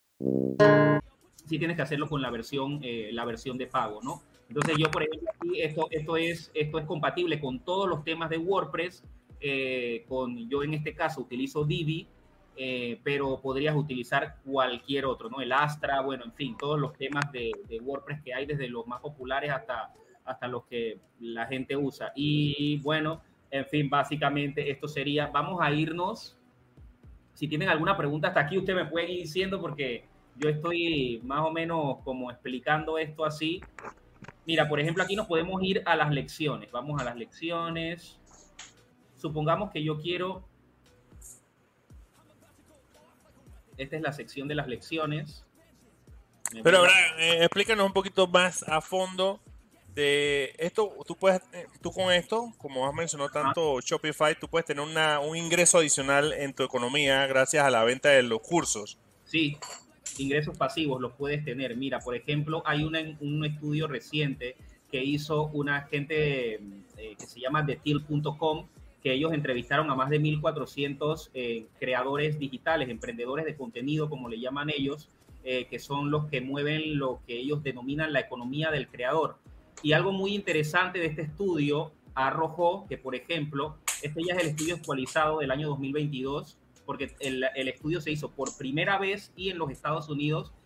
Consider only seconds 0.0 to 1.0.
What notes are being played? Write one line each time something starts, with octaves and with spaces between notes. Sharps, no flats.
C2
A#2 D3 G#3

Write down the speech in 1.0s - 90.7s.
sí tienes que hacerlo con la versión, eh, la versión de pago, ¿no? Entonces yo, por ejemplo, esto, esto, es, esto es compatible con todos los temas de WordPress. Eh, con, yo en este caso utilizo Divi, eh, pero podrías utilizar cualquier otro, ¿no? El Astra, bueno, en fin, todos los temas de, WordPress que hay, desde los más populares hasta, hasta los que la gente usa. Y bueno, en fin, básicamente esto sería, vamos a irnos. Si tienen alguna pregunta hasta aquí, usted me puede ir diciendo porque yo estoy más o menos como explicando esto así Mira, por ejemplo, aquí nos podemos ir a las lecciones. Vamos a las lecciones. Supongamos que yo quiero... Esta es la sección de las lecciones. Pero ahora, eh, explícanos un poquito más a fondo de esto. Tú puedes, eh, tú con esto, como has mencionado tanto Shopify, tú puedes tener una, un ingreso adicional en tu economía gracias a la venta de los cursos. Sí, ingresos pasivos los puedes tener. Mira, por ejemplo, hay un estudio reciente que hizo una gente eh, que se llama TheTill.com, que ellos entrevistaron a más de 1.400 eh, creadores digitales, emprendedores de contenido, como le llaman ellos, eh, que son los que mueven lo que ellos denominan la economía del creador. Y algo muy interesante de este estudio arrojó que, por ejemplo, este ya es el estudio actualizado del año 2022, porque el, estudio se hizo por primera vez y en los Estados Unidos